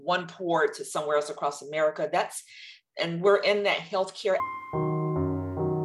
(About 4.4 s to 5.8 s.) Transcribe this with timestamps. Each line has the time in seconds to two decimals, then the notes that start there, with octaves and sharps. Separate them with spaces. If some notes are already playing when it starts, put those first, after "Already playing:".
Already playing: C6
4.73 D#3 F#3
5.16 F#2
5.57 D#3 F#3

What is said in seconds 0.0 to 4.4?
one port to somewhere else across America. That's and we're in that healthcare